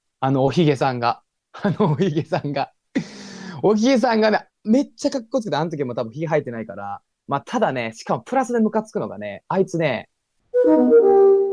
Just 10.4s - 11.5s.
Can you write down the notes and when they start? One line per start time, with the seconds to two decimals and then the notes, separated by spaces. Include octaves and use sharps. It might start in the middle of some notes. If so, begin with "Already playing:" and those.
10.53 B4
10.65 D#4
10.77 B3
10.89 A#4
11.00 G4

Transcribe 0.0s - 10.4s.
あのおひげさんが。あのおひげさんが。おひげさんがね、めっちゃカッコつけて、あの時も多分ひげ生えてないから。まあ、ただね、しかもプラスでムカつくのがね、あいつね、